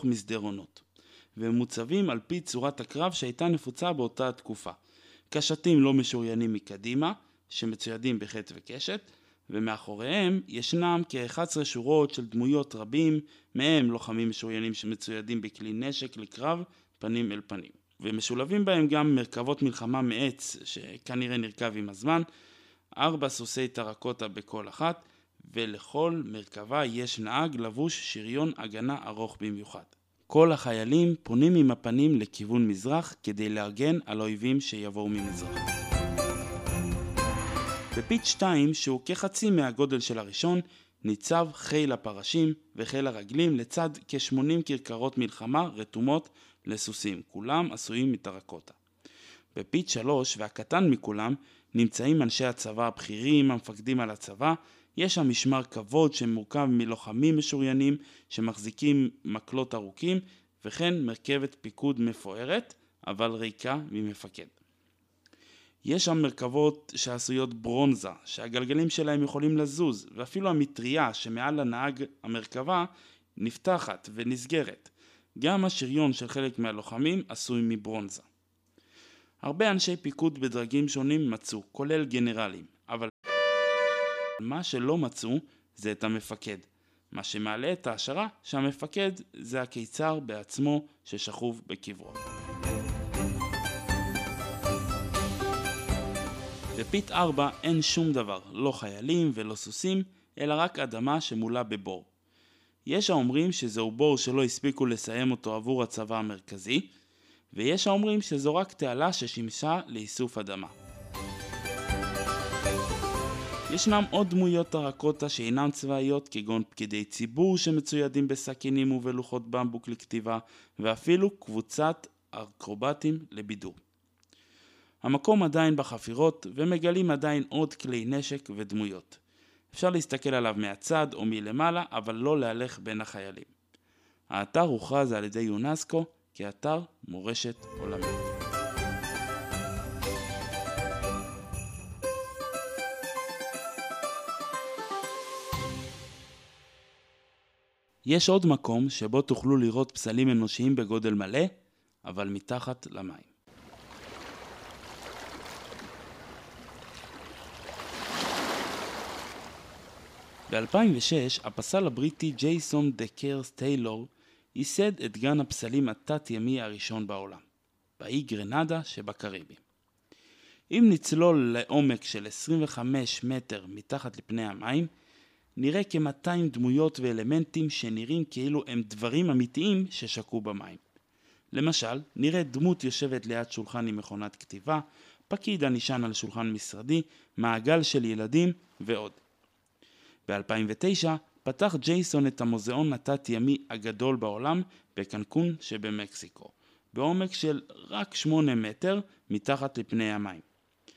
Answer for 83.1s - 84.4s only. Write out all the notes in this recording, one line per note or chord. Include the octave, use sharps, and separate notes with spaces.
B4 D5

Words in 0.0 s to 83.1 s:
מסדרונות. והם מוצבים על פי צורת הקרב שהייתה נפוצה באותה התקופה. קשתים לא משוריינים מקדימה, שמצוידים בחטא וקשת, ומאחוריהם ישנם כ-11 שורות של דמויות רבים, מהם לוחמים משוריינים שמצוידים בכלי נשק לקרב פנים אל פנים. ומשולבים בהם גם מרכבות מלחמה מעץ, שכנראה נרכב עם הזמן, ארבע סוסי טרקוטה בכל אחת, ולכל מרכבה יש נהג לבוש שריון הגנה ארוך במיוחד. כל החיילים פונים עם הפנים לכיוון מזרח כדי להגן על אויבים שיבואו ממזרח. בפיט 2, שהוא כחצי מהגודל של הראשון, ניצב חיל הפרשים וחיל הרגלים לצד כ-80 כרכרות מלחמה רתומות לסוסים, כולם עשויים מטרקוטה. בפיט 3, והקטן מכולם, נמצאים אנשי הצבא הבכירים, המפקדים על הצבא, יש שם משמר כבוד שמורכב מלוחמים משוריינים שמחזיקים מקלות ארוכים וכן מרכבת פיקוד מפוארת אבל ריקה ממפקד. יש שם מרכבות שעשויות ברונזה, שהגלגלים שלהם יכולים לזוז, ואפילו המטריה שמעל לנהג המרכבה נפתחת ונסגרת. גם השריון של חלק מהלוחמים עשוי מברונזה. הרבה אנשי פיקוד בדרגים שונים מצאו, כולל גנרלים, אבל